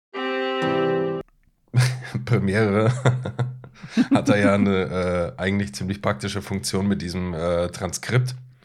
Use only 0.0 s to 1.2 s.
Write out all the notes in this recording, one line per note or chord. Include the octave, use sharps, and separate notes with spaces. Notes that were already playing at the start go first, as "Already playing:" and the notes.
C4 G4
G#2 C3 E3 G3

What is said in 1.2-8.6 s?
Premiere hat da ja eine äh, eigentlich ziemlich praktische Funktion mit diesem äh, Transkript.